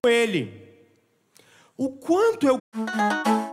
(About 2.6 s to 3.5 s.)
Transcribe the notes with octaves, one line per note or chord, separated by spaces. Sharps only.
A3
F#4
A3
G#3 G#4
D#4 F#4
A3 C#4 E4